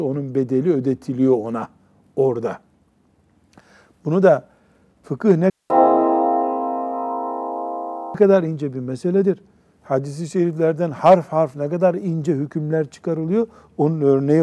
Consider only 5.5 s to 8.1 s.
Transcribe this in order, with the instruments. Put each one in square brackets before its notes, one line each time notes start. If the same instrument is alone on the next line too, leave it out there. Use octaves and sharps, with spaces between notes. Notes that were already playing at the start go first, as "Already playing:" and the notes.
[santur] G#3 A#3 C4 E4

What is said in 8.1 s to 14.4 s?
kadar ince bir meseledir. Hadis-i şeriflerden harf harf ne kadar ince hükümler çıkarılıyor. Onun örneği